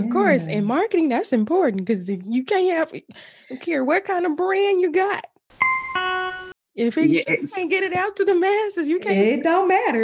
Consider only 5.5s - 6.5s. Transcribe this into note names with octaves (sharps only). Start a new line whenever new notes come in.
C6
F#4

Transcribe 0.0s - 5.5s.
of course. And marketing, that's important because if you can't have, I don't care what kind of brand you got.